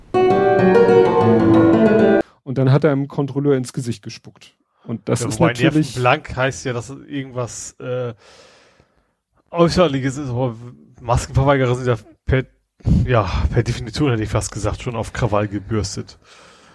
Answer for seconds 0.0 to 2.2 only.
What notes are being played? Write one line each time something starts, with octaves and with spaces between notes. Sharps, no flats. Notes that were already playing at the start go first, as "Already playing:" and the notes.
F#4
G3
F#3
A#4
F#4
F3
A2
F#2
E2
A3
G#3
G3